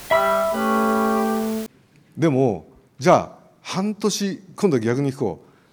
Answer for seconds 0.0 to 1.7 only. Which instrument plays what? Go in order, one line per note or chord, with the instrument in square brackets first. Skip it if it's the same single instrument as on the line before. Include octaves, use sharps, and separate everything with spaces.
[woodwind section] G3 [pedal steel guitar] E5 B5 E6
[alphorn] A3 [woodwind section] C#4 [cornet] G4 [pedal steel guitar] B4